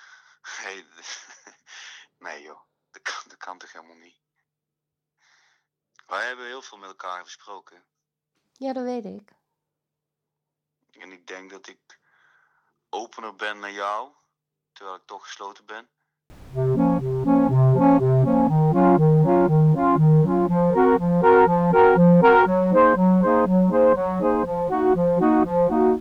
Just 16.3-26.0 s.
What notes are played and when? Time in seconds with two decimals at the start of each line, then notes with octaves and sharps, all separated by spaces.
16.51 C3
16.75 F3 A#3 C#4
17.00 C3
17.25 F3 A#3 C#4
17.50 C3
17.74 F3 A#3 C#4
17.99 C3
18.24 F3 A#3 C#4
18.49 D#3
18.73 F#3 C#4 F4
18.98 D#3
19.23 F#3 C#4 F4
19.48 D#3
19.73 F#3 C#4 F4
19.97 D#3
20.23 F#3 C#4 F4
20.48 F3
20.72 C4 F#4 A#4
20.97 F3
21.22 C4 F#4 A#4
21.47 F3
21.72 C4 F#4 A#4
21.97 F3
22.22 C4 F#4 A#4
22.47 F#3
22.71 A#3 D#4 G#4 C5
22.96 F#3
23.21 A#3 D#4 G#4 C5
23.46 F#3
23.70 A#3 D#4 G#4 C5
23.95 F#3
24.20 A#3 D#4 G#4 C5
24.45 F3
24.69 A#3 D#4 F#4
24.95 F3
25.19 A#3 D#4 F#4
25.44 F3
25.69 A#3 D#4 F#4